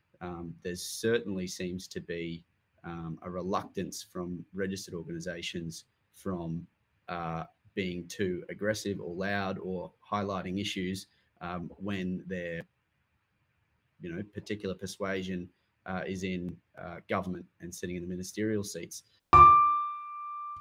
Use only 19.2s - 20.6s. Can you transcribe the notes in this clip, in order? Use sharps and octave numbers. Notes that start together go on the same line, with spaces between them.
D6